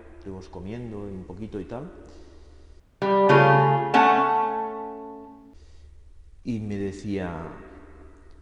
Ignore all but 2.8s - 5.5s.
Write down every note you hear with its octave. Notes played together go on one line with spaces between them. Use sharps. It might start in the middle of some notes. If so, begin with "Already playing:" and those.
G3
C#3 A3 F4 G#4
A3 C#4 F#5 A5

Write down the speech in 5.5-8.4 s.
y me decía,